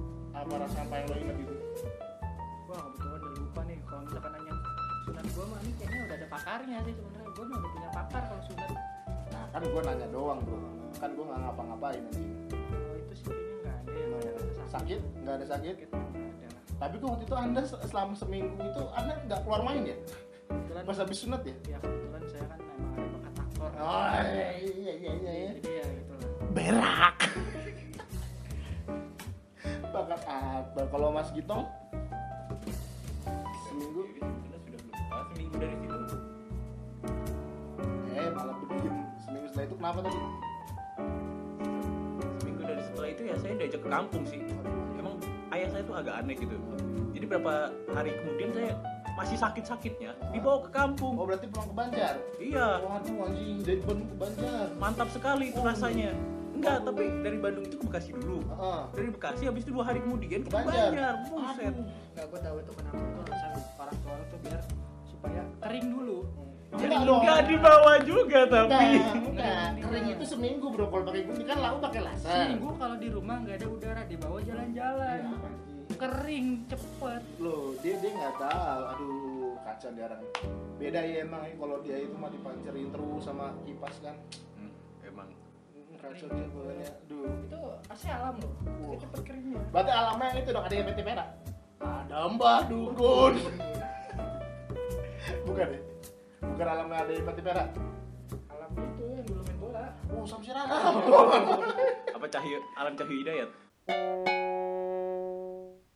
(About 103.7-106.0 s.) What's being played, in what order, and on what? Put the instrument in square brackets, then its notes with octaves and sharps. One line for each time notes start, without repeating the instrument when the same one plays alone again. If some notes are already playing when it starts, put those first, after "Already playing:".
[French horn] F#3 [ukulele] D5 F5 F#5
[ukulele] F#5 G#5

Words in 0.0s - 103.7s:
Apa rasa yang paling lu inget itu? Wah kebetulan udah lupa nih kalau misalkan nanya sunat gua mah ini kayaknya udah ada pakarnya sih sebenarnya gua mah udah punya pakar kalau sunat Nah, kan gua nanya doang bro, kan gua nggak ngapa-ngapain nanti. kalau itu sih kayaknya nggak ada ya rasa Sakit? Nggak ada sakit? sakit Tapi kok waktu itu anda se- selama seminggu itu anda nggak keluar main ya? kebetulan Pas habis sunat ya? ya kebetulan saya kan emang ada bakat aktor Oh iya iya iya iya. iya. jadi ya gitu lah Berak. Bakat aktor. Kalau Mas Gitong seminggu, Kita sudah lupa seminggu dari situ. eh malah begini. Seminggu setelah itu kenapa tadi? Seminggu dari setelah itu ya saya diajak ke kampung sih. Ayah saya tuh agak aneh gitu. Jadi berapa hari kemudian saya masih sakit-sakitnya dibawa ke kampung. Oh berarti pulang ke Banjar? Iya, Waduh anjing dari Bandung ke Banjar. mantap sekali itu rasanya. Enggak, tapi dari Bandung itu ke Bekasi dulu. Heeh. Dari Bekasi habis itu dua hari kemudian ke Banjar. Banjar. Buset. nggak gua tahu itu kenapa itu alasan orang tua tuh biar supaya kering dulu Jadi Enggak dong. enggak dibawa juga tapi. Enggak, enggak. Kering itu seminggu bro. Kalau pakai gunting kan lau pakai laser. seminggu kalau di rumah nggak ada udara dibawa jalan-jalan kering cepet Loh, dia dia nggak tahu. Aduh, kacau dia orang. Beda ya emang ya, kalau dia itu mah dipancerin terus sama kipas kan. Hmm, emang Hmm, Kacau dia pokoknya. Aduh. itu AC alam loh Wah. cepet keringnya Berarti alamnya itu dong ada yang Perak. Ada Mbah Dukun. Bukan ya? Bukan alamnya ada PT Perak. alam itu yang dulu main bola Oh, Samsir Alam. apa cahyo alam cahyo hidayat?